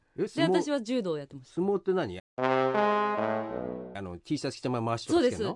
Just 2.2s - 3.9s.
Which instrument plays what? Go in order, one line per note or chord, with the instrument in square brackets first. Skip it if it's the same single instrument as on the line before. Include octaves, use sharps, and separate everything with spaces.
[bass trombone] C3
G#3
A2
B1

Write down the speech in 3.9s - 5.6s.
あの T シャツ着たまま回しとそうです。